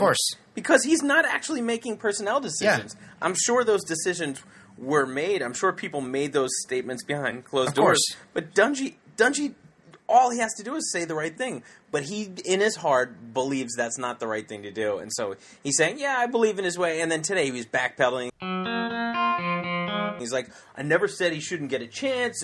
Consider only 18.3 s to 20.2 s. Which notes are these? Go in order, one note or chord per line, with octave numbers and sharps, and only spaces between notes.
F#3
A#3
A#3
F4
F3
F3
G#3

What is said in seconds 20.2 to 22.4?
He's like, "I never said he shouldn't get a chance.